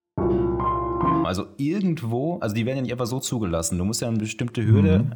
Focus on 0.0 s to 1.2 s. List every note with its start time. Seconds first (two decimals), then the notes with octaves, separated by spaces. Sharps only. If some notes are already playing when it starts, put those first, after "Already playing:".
0.18 C2 A#2 F#3 C#6
0.60 C6
1.01 C#3 E3 C6
1.09 B5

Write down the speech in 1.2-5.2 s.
Also irgendwo, also die werden ja nicht einfach so zugelassen. Du musst ja eine bestimmte Hürde mhm.